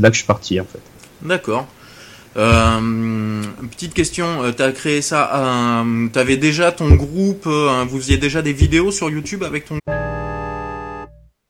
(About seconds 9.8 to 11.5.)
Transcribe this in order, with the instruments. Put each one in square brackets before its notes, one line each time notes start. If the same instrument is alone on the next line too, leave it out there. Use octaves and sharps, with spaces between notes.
[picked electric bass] A#1 D#3 [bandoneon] G2 G#4 A5 [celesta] D5 G#6